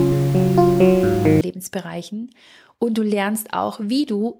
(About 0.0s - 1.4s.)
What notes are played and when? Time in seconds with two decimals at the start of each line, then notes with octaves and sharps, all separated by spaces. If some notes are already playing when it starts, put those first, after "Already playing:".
Already playing: C#3 F#3 C#4 F4
0.12 C#3
0.35 F#3
0.57 F4
0.80 F#3
1.03 G#2
1.25 D#3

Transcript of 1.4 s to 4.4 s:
Lebensbereichen. Und du lernst auch, wie du